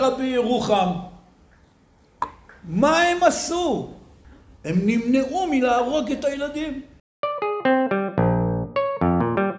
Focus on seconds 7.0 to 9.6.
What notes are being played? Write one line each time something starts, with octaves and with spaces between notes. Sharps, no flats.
D5
G#4
C4
G3
A#1
C#5
F2
A#2
G3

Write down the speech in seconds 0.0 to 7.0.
רבי ירוחם, מה הם עשו? הם נמנעו מלהרוג את הילדים,